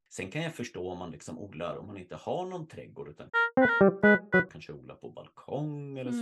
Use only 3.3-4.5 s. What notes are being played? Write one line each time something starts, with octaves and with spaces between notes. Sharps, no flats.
A#4
C4
B4
A#4
G3
G#3 B4
F#3 B4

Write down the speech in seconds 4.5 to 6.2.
kanske odlar på balkong eller mm.